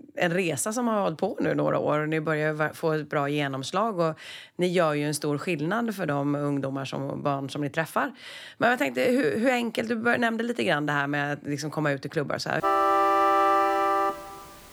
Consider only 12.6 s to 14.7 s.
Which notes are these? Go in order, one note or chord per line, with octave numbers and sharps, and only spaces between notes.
E4 G4 D5 E5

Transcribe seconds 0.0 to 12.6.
en resa som har hållit på nu några år och ni börjar få ett bra genomslag och ni gör ju en stor skillnad för de ungdomar som, och barn som ni träffar. Men jag tänkte hur, hur enkelt, du bör, nämnde lite grann det här med att liksom komma ut i klubbar så här.